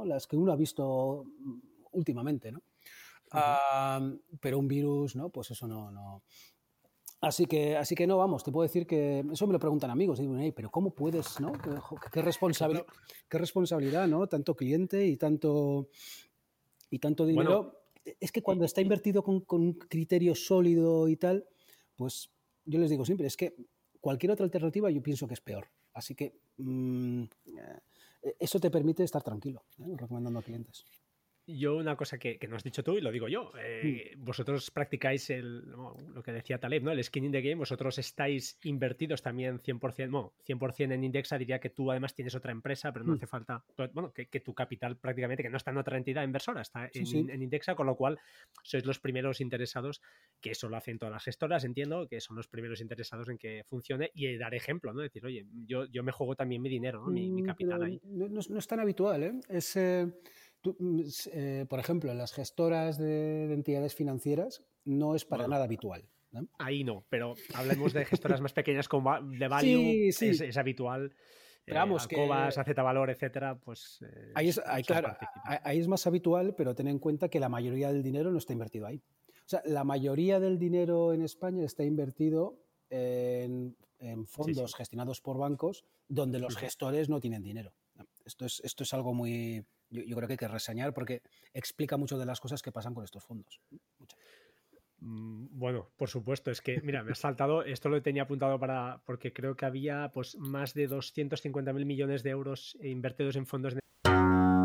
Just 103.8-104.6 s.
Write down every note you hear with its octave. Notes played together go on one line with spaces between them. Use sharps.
F#2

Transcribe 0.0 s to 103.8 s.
Las que uno ha visto últimamente, ¿no? Ah, pero un virus, ¿no? Pues eso no, no, Así que, así que no, vamos, te puedo decir que eso me lo preguntan amigos, digo, pero ¿cómo puedes, no? ¿Qué, responsabilidad, qué responsabilidad, ¿no? Tanto cliente y tanto, y tanto dinero. es que cuando está invertido con, un criterio sólido y tal, pues yo les digo siempre, es que cualquier otra alternativa yo pienso que es peor. Así que mm, eh, eso te permite estar tranquilo, ¿eh? recomendando a clientes. Yo una cosa que, que, no has dicho tú y lo digo yo, eh, mm. vosotros practicáis el, lo que decía Taleb, ¿no? el skin in the game, vosotros estáis invertidos también 100%, bueno, 100% en Indexa, diría que tú además tienes otra empresa, pero no mm. hace falta, pues, bueno, que, que, tu capital prácticamente, que no está en otra entidad inversora, está en, en, Indexa, con lo cual sois los primeros interesados, que eso lo hacen todas las gestoras, entiendo, que son los primeros interesados en que funcione y dar ejemplo, ¿no? Decir, oye, yo, yo me juego también mi dinero, ¿no? mi, mi, mm, capital ahí. No, no, es tan habitual, ¿eh? Es... Eh, Mm, eh, por ejemplo, en las gestoras de, entidades financieras no es para nada habitual. Ahí no, pero hablemos de gestoras más pequeñas como de Value, Es, habitual. Pero vamos, eh, Acobas, que... Valor, etcétera, pues. Eh, ahí, es, claro, ahí es más habitual, pero ten en cuenta que la mayoría del dinero no está invertido ahí. O sea, la mayoría del dinero en España está invertido en, fondos gestionados por bancos donde los gestores no tienen dinero. Esto es, esto es algo muy, yo, creo que hay que reseñar porque explica mucho de las cosas que pasan con estos fondos. Mm, bueno, por supuesto, es que, mira, me ha saltado, esto lo tenía apuntado para, porque creo que había pues más de 250.000 millones de euros invertidos en fondos en